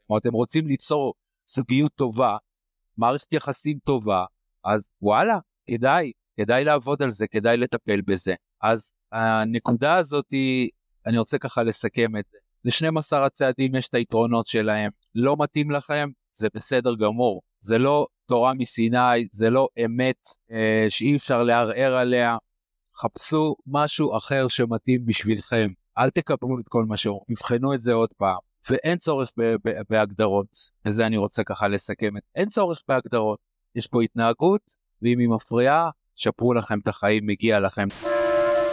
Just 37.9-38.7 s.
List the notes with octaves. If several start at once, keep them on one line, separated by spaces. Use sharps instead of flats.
E4 F4 D5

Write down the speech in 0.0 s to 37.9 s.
או אתם רוצים ליצור זוגיות טובה, מערכת יחסים טובה, אז וואלה, כדאי, כדאי לעבוד על זה, כדאי לטפל בזה. אז הנקודה הזאת היא, אני רוצה ככה לסכם את זה. ל-12 הצעדים יש את היתרונות שלהם, לא מתאים לכם, זה בסדר גמור. זה לא תורה מסיני, זה לא אמת אה, שאי אפשר לערער עליה. חפשו משהו אחר שמתאים בשבילכם. אל תקבלו את כל מה שאומרים, תבחנו את זה עוד פעם. ואין צורך בהגדרות, וזה אני רוצה ככה לסכם אין צורך בהגדרות. יש פה התנהגות, ואם היא מפריעה, שפרו לכם את החיים, מגיע לכם